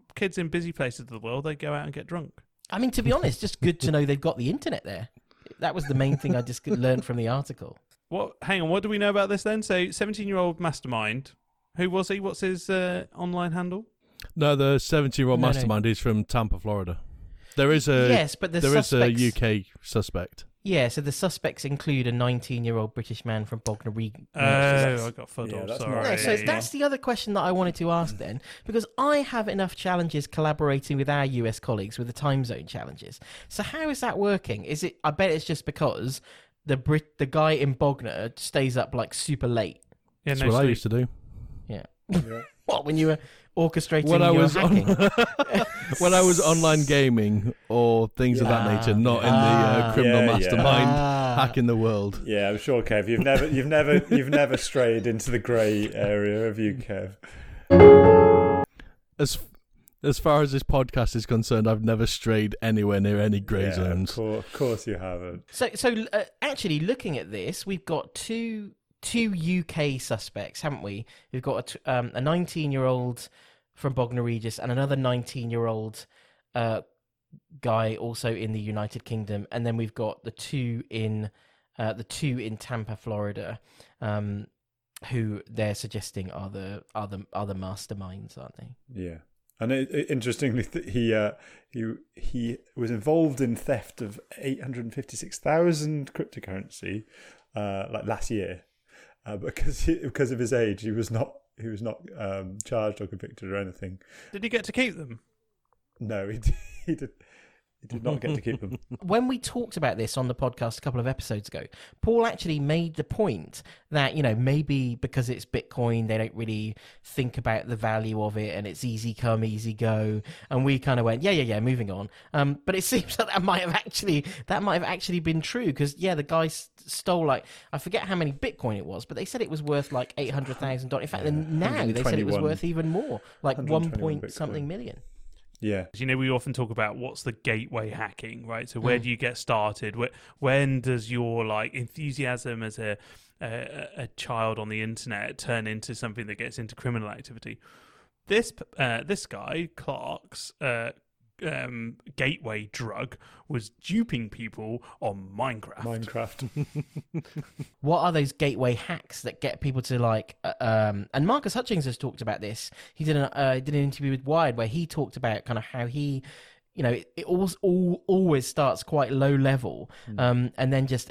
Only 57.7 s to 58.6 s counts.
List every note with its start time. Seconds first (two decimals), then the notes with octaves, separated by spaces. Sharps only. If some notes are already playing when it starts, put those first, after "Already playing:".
Already playing: F#2 F3 C#5
57.80 G#4
58.04 A4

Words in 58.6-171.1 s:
As as far as this podcast is concerned, I've never strayed anywhere near any grey yeah, zones. Of course, of course you haven't. So, so uh, actually, looking at this, we've got two two UK suspects, haven't we? We've got a t- um, a 19 year old from Bognor Regis and another 19 year old uh, guy also in the United Kingdom, and then we've got the two in uh, the two in Tampa, Florida, um, who they're suggesting are the are the are the masterminds, aren't they? Yeah, and it, it- interestingly, he uh, he he was involved in theft of eight hundred fifty six thousand cryptocurrency, uh, like last year, uh, because he, because of his age, he was not he was not um, charged or convicted or anything. Did he get to keep them? No, he did, he did He did not get to keep them. when we talked about this on the podcast a couple of episodes ago, Paul actually made the point that, you know, maybe because it's Bitcoin, they don't really think about the value of it and it's easy come, easy go. And we kind of went, yeah, yeah, yeah, moving on. Um, but it seems that that might have actually, that might have actually been true because, yeah, the guy s- stole like, I forget how many Bitcoin it was, but they said it was worth like $800,000. In fact, Yeah, now they said it was worth even more, like 1 121 point something million. Yeah. You know, we often talk about what's the gateway hacking, right? So where do you get started? Where, when does your like enthusiasm as a, a a child on the internet turn into something that gets into criminal activity? This uh, this guy Clark's uh, um, gateway drug was duping people on Minecraft. Minecraft. what are those gateway hacks that get people to like uh, um and marcus hutchings has talked about this he did an uh, did an interview with wired where he talked about kind of how he you know it, it always all, always starts quite low level um and then just